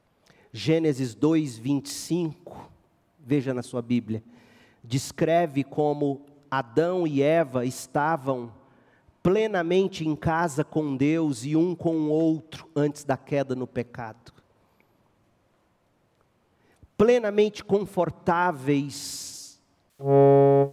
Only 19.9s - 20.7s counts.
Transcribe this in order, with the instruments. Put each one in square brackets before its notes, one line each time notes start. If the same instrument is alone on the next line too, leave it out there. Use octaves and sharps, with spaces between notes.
[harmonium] C#3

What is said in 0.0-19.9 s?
Gênesis 2, 25, veja na sua Bíblia, descreve como Adão e Eva estavam plenamente em casa com Deus e um com o outro antes da queda no pecado. Plenamente confortáveis